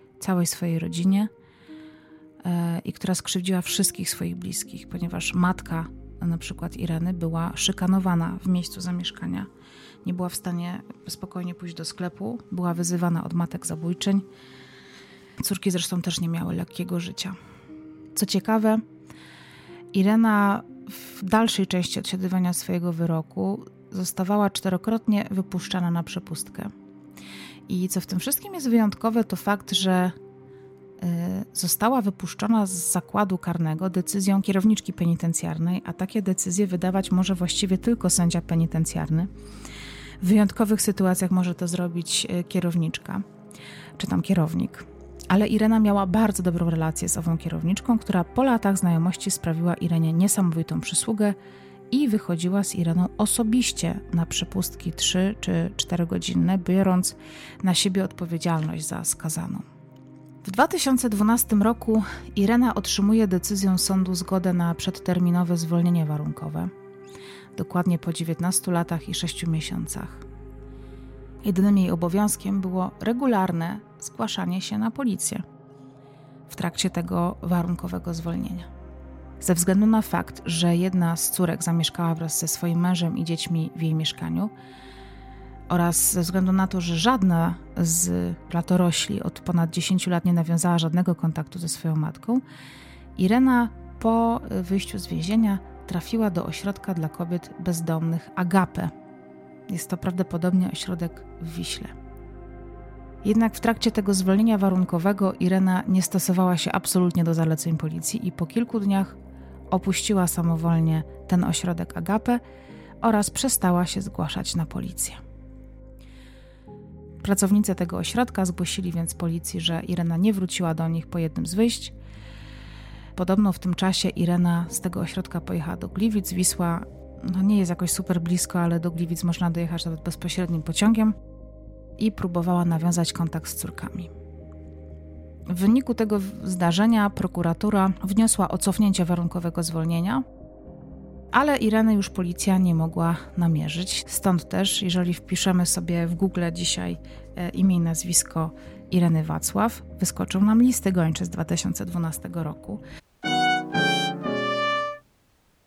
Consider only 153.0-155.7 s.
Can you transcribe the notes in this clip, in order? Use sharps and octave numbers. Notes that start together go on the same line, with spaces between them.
D#3 F#3 B3 F#5
D3 F3 G#3 C#4 G5
B2 G#3 C#4 D5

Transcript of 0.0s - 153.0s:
całej swojej rodzinie– E, i która skrzywdziła wszystkich swoich bliskich, ponieważ matka na przykład Ireny była szykanowana w miejscu zamieszkania. Nie była w stanie spokojnie pójść do sklepu, była wyzywana od matek zabójczyń. Córki zresztą też nie miały lekkiego życia. Co ciekawe, Irena w dalszej części odsiadywania swojego wyroku zostawała czterokrotnie wypuszczana na przepustkę. I co w tym wszystkim jest wyjątkowe, to fakt, że y, została wypuszczona z zakładu karnego decyzją kierowniczki penitencjarnej, a takie decyzje wydawać może właściwie tylko sędzia penitencjarny. W wyjątkowych sytuacjach może to zrobić y, kierowniczka, czy tam kierownik. Ale Irena miała bardzo dobrą relację z ową kierowniczką, która po latach znajomości sprawiła Irenie niesamowitą przysługę i wychodziła z Ireną osobiście na przepustki 3 czy 4 godzinne, biorąc na siebie odpowiedzialność za skazaną. W 2012 roku Irena otrzymuje decyzją sądu zgodę na przedterminowe zwolnienie warunkowe, dokładnie po 19 latach i 6 miesiącach. Jedynym jej obowiązkiem było regularne zgłaszanie się na policję w trakcie tego warunkowego zwolnienia. Ze względu na fakt, że jedna z córek zamieszkała wraz ze swoim mężem i dziećmi w jej mieszkaniu, oraz ze względu na to, że żadna z latorośli od ponad 10 lat nie nawiązała żadnego kontaktu ze swoją matką, Irena po wyjściu z więzienia trafiła do ośrodka dla kobiet bezdomnych Agape. Jest to prawdopodobnie ośrodek w Wiśle. Jednak w trakcie tego zwolnienia warunkowego Irena nie stosowała się absolutnie do zaleceń policji i po kilku dniach opuściła samowolnie ten ośrodek Agape oraz przestała się zgłaszać na policję. Pracownicy tego ośrodka zgłosili więc policji, że Irena nie wróciła do nich po jednym z wyjść. Podobno w tym czasie Irena z tego ośrodka pojechała do Gliwic. Wisła no nie jest jakoś super blisko, ale do Gliwic można dojechać nawet bezpośrednim pociągiem i próbowała nawiązać kontakt z córkami. W wyniku tego zdarzenia prokuratura wniosła o cofnięcie warunkowego zwolnienia, ale Ireny już policja nie mogła namierzyć. Stąd też, jeżeli wpiszemy sobie w Google dzisiaj e, imię i nazwisko Ireny Wacław, wyskoczą nam listy gończe z 2012 roku,